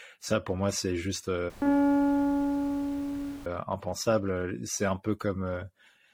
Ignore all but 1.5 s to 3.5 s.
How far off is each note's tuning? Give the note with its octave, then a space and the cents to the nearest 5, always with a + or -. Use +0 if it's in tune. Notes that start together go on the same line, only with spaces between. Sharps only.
C#4 +35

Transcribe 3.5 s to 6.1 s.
impensable. C'est un peu comme